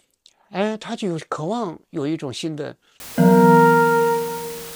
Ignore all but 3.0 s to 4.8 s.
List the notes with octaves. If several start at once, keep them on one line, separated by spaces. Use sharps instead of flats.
E3 F#3 B3 A#4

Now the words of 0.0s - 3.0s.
哎，他就渴望有一种新的